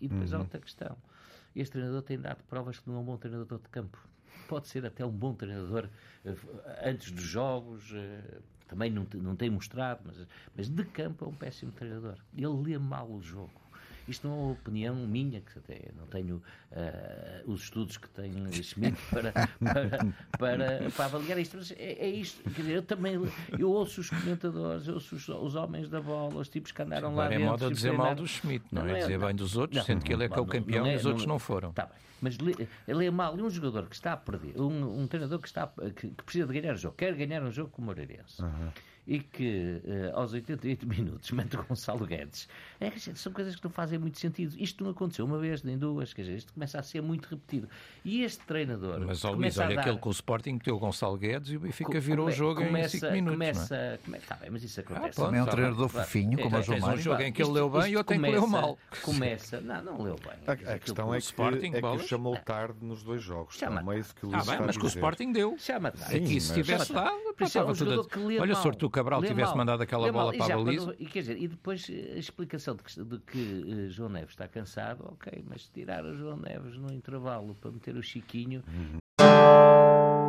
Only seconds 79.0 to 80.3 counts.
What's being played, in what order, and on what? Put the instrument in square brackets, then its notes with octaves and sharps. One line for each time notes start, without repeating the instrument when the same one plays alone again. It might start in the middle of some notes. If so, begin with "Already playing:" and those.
[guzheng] D3 G#3 D4 G4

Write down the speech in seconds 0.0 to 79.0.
E depois uhum. há outra questão. Este treinador tem dado provas que não é um bom treinador de campo. Pode ser até um bom treinador uh, antes dos jogos, uh, também não, não tem mostrado, mas, mas de campo é um péssimo treinador. Ele lê mal o jogo. Isto não é uma opinião minha, que até não tenho uh, os estudos que tem Schmidt para, para, para, para avaliar isto, mas é, é, isto. Quer dizer, eu também eu ouço os comentadores, eu ouço os, os homens da bola, os tipos que andaram Sim, lá dentro. É moda dizer mal do Schmidt, não, não é, é dizer bem dos outros, não, sendo que ele é que é o campeão é, e os outros não foram. Tá bem. Mas ele é mal. E um jogador que está a perder, um, um treinador que, está, que, que, precisa de ganhar o jogo, quer ganhar um jogo com o Moreirense. Uhum e que uh, aos 88 minutos mete o Gonçalo Guedes. É, são coisas que não fazem muito sentido. Isto não aconteceu uma vez, nem duas, quer dizer, isto começa a ser muito repetido. E este treinador. Mas, ó, Luís, olha dar... aquele com o Sporting meteu o Gonçalo Guedes e o Benfica virou o jogo começa, em 5 minutos. Começa, é? come, tá bem, mas isso acontece. Ah, é um tá treinador bem, fofinho, como é, a João Mário. um jogo em que ele leu bem e outro em que leu mal. Começa, não, não leu bem. A, a questão é que, Sporting, é que o chamou tarde nos dois jogos. Chama não é isso que o Luís ah, bem, mas que o Sporting deu. Chama tarde. Aqui, se tivesse lá, estava tudo. Olha, se Cabral tivesse mandado mandado aquela bola para a baliza. E, quer dizer, e depois a explicação de que, de que uh, João Neves está cansado, ok, mas tirar o João Neves no intervalo para meter o Chiquinho uhum.